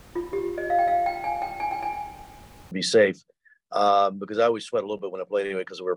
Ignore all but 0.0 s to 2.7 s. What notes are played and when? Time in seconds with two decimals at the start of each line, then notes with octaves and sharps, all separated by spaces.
0.15 F4
0.33 G4
0.58 D#5
0.70 F5
0.79 G5
0.88 F5
1.06 G5
1.24 G#5
1.42 G5
1.60 G#5
1.71 G5
1.83 G#5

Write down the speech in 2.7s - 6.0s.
be safe um, because i always sweat a little bit when i play anyway because we're a